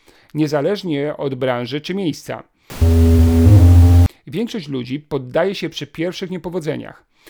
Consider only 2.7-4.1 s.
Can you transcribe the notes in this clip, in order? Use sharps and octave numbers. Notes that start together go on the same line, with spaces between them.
E2
E2
G#2
F2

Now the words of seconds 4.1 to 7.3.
Większość ludzi poddaje się przy pierwszych niepowodzeniach.